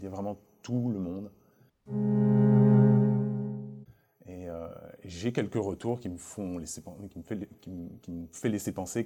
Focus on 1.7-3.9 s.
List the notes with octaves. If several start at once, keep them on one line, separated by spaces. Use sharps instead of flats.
C3 G#3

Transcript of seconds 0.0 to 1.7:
Il y a vraiment tout le monde.